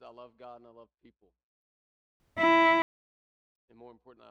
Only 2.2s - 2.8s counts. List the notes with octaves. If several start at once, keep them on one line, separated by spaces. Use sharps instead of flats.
E4